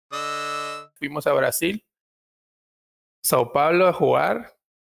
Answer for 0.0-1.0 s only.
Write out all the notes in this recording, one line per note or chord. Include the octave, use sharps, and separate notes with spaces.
D3 D#5 E6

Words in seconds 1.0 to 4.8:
Fuimos a Brasil Sao Paulo a jugar